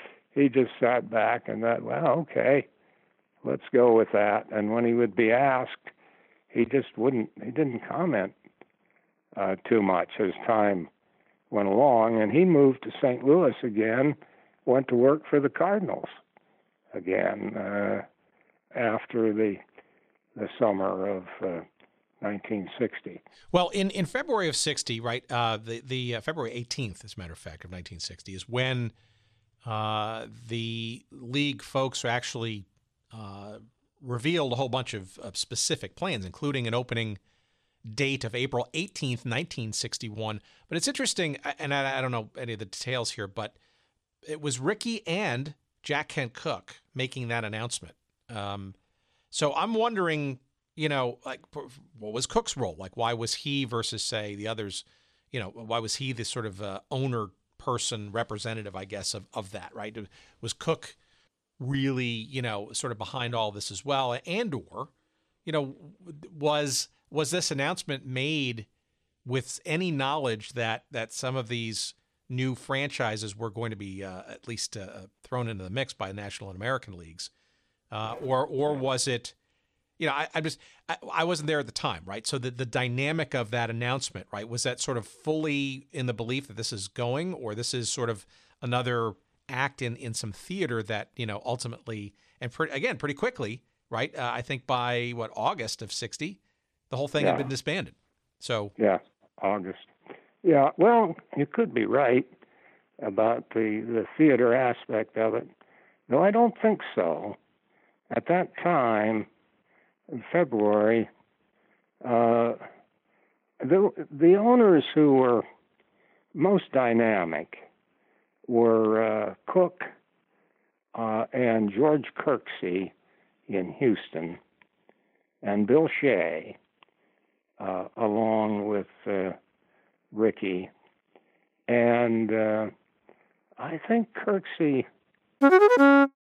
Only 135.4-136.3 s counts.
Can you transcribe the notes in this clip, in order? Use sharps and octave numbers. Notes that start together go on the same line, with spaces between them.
C#4
F#4
G#4
B4
C#4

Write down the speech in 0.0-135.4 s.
he just sat back and thought, well, okay, let's go with that. And when he would be asked, he just wouldn't. He didn't comment uh, too much as time went along, and he moved to St. Louis again, went to work for the Cardinals again uh, after the the summer of uh, 1960. Well, in, in February of 60, right, uh, the, the uh, February 18th, as a matter of fact, of 1960, is when uh, the league folks actually uh, revealed a whole bunch of, of, specific plans, including an opening date of April 18th, 1961. But it's interesting, and I, I don't know any of the details here, but it was Rickey and Jack Kent Cooke making that announcement. Um, so I'm wondering, you know, like what was Cooke's role? Like why was he versus say the others? You know, why was he the sort of uh, owner person representative, I guess, of of that? Right? Was Cook really, you know, sort of behind all this as well? And or, you know, was was this announcement made with any knowledge that that some of these new franchises were going to be uh, at least uh, thrown into the mix by national and American leagues? Uh, or or was it? You know, I, I just I, I, wasn't there at the time, right? So the the dynamic of that announcement, right, was that sort of fully in the belief that this is going, or this is sort of another act in in some theater that you know ultimately and pre- again pretty quickly, right? Uh, I think by what August of '60, the whole thing yeah. had been disbanded. So yeah, August. Yeah, well, you could be right about the the theater aspect of it. No, I don't think so at that time, in February, uh, the the owners who were most dynamic were uh, Cooke uh, and George Kirksey in Houston, and Bill Shea, uh, along with uh, Rickey, and uh, I think Kirksey